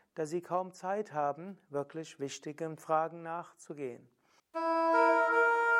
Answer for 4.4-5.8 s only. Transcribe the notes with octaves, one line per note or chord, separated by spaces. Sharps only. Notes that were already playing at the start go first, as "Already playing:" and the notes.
E4
A#4
A#4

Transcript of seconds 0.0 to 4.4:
dass sie kaum Zeit haben, wirklich wichtigen Fragen nachzugehen.